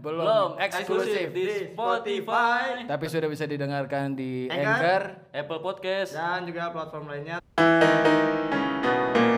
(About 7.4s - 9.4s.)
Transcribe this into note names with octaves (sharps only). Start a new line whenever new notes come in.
E3 E4
D#3 D#4
D#3 D#4
C#3 C#4
B2 B3
A#2 A#3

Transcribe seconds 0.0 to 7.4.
belum, Belum eksklusif, di Spotify, tapi sudah bisa didengarkan di Anchor. Anchor. Apple Podcast. Dan juga platform lainnya